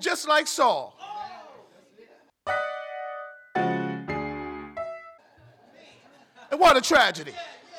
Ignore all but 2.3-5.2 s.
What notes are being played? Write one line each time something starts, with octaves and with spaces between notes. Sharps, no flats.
D5 D#5 F#5 F#6 B6
C#3 F3 G#3 F#4 F#5 A6
D2 D4 G#4 C7
E5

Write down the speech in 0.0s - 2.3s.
just like Saul.